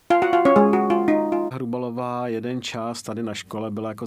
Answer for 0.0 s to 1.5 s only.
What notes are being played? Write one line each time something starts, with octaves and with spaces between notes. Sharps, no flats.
F4 F5
F#4 F#5
F4 F5
C#4 C#5
G#3 G#4
F#4
F4
D#4
F4